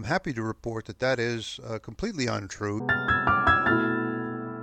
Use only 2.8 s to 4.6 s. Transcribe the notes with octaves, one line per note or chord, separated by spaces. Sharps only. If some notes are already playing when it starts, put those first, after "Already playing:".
Already playing: C3 G#3 B3
F6 A6
E6 G#6
D6 F6
E6 G#6
B2 A3 E4 F6 A6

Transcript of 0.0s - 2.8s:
happy to report that that is uh, completely untrue.